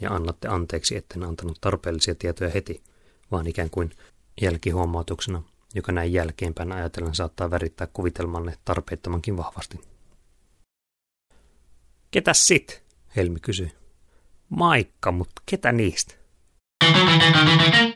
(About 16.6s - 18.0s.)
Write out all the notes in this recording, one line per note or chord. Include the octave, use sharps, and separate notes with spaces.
E3
F#3
E3
E3
D#3
E3
E3
A#3